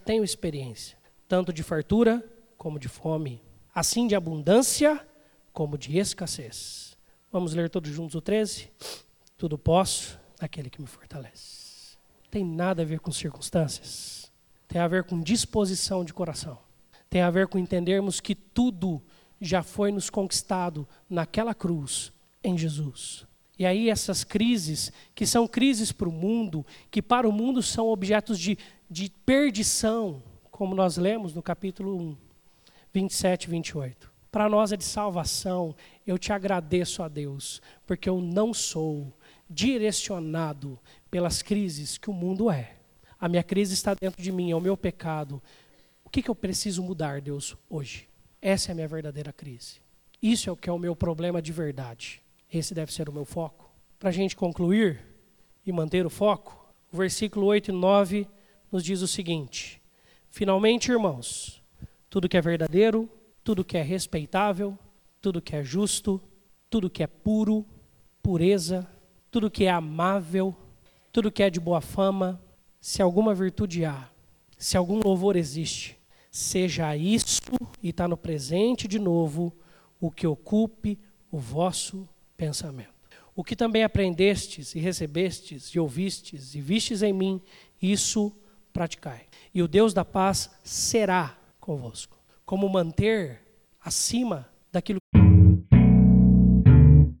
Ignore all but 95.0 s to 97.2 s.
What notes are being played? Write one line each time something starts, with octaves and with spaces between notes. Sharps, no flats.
F2 G#2 G#3
B1 F#3 A3 B3
D2 G2 B2 D3